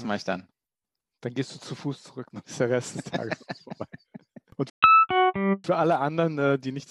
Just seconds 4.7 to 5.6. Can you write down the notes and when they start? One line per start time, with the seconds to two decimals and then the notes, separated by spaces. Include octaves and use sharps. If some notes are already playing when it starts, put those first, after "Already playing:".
4.84 E6
5.10 F#4
5.35 G3